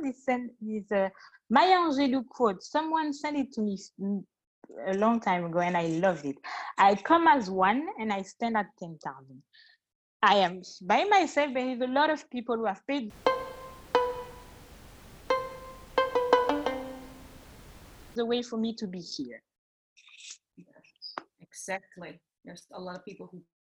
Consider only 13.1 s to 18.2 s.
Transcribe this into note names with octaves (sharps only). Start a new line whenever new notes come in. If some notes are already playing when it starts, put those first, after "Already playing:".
C5
B4
C5
C5
B4
B4
D4
C4